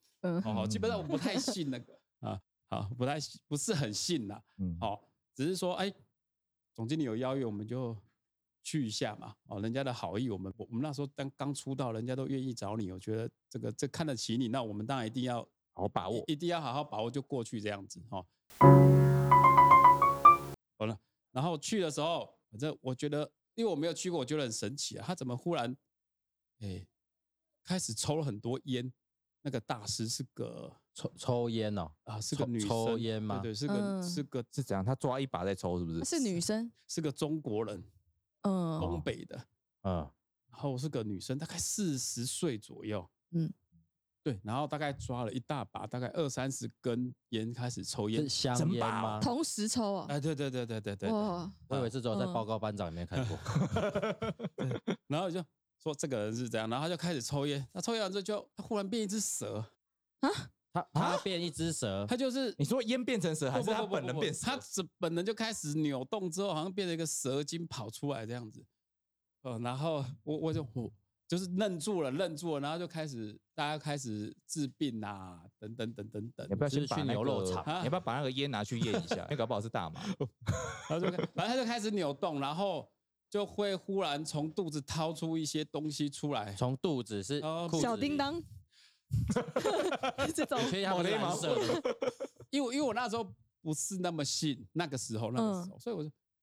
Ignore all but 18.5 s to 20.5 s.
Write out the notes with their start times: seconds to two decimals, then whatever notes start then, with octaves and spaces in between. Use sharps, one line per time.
18.61 C#2 C#3 F#3 B5
19.31 B5
19.44 C6
19.57 B5
19.71 C6
19.84 B5
20.02 C#6
20.25 D6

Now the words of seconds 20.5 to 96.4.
好了，然后去的时候，反正我觉得，因为我没有去过，我觉得很神奇啊，他怎么忽然，哎，开始抽了很多烟。那个大师是个抽抽烟哦，啊，是个女生，抽烟吗对对，是个、嗯是个是怎样？他抓一把在抽，是不是？是女生，是个中国人，嗯东嗯北的。嗯，然后是个女生，大概四十岁左右，嗯，对，然后大概抓了一大把，大概二三十根烟，开始抽烟是。香烟吗？同时抽哦，哎，对对对对对对，哇，我以为这只有在嗯报告班长里面看过。然后就说这个人是这样，然后他就开始抽烟，他抽烟完之后就他忽然变一只蛇啊，他他变一只蛇， 他就是你说烟变成蛇，还是他本人变蛇？他只本人就开始扭动之后，好像变成一个蛇精跑出来这样子，呃，然后我我就我就是愣住了，愣住了，然后就开始大家开始治病啊，等等等等等你要，不要先去牛肉场啊你要不要把那个烟拿去验一下？那搞不好是大麻。然后就开反正他就开始扭动，然后就会忽然从肚子掏出一些东西出来，从肚子是小叮，当，这种。你确定他不是蓝色的？因为因为我那时候不是那么信，那个时候那个时候，所以我就